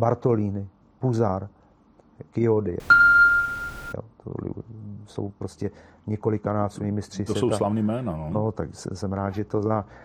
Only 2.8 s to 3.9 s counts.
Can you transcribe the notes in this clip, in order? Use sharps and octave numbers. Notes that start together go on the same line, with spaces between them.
F6